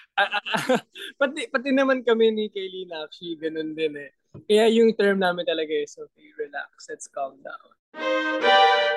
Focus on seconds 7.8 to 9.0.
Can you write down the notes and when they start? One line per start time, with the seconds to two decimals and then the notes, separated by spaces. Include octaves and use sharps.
7.95 D#4 C5
8.41 A#4 B4 D5 G5 B5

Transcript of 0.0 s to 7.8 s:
ah, ah, pati, pati naman kami ni Kaylina actually, ganun din eh. Kaya yung term namin talaga is, okay, relax, let's calm down.